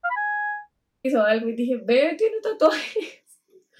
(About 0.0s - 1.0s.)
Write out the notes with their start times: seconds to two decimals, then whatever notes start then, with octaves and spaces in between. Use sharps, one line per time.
0.04 F5
0.10 B5
0.17 G#5